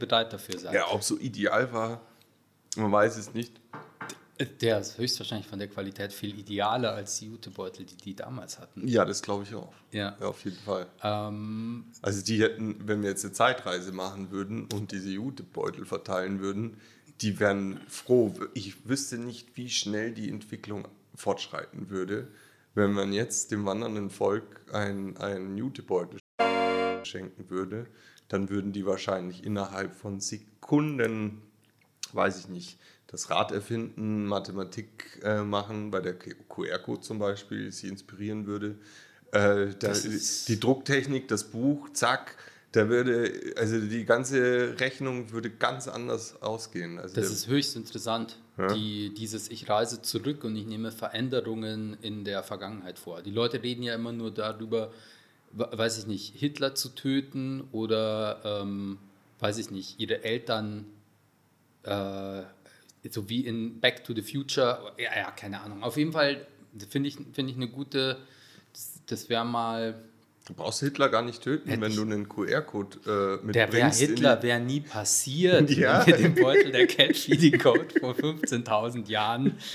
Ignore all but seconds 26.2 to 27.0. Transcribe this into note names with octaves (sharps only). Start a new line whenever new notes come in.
F#2 A#3 D5 F5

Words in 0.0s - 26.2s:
bereit dafür seid. Ja, ob so ideal war, man weiß es nicht. Der ist höchstwahrscheinlich von der Qualität viel idealer als die Jutebeutel, die die damals hatten. Ja, das glaube ich auch. Ja. Ja, auf jeden Fall. Ähm, Also die hätten, wenn wir jetzt eine Zeitreise machen würden und diese Jutebeutel verteilen würden, die wären froh. Ich wüsste nicht, wie schnell die Entwicklung fortschreiten würde, wenn man jetzt dem wandernden Volk ein- einen Jutebeutel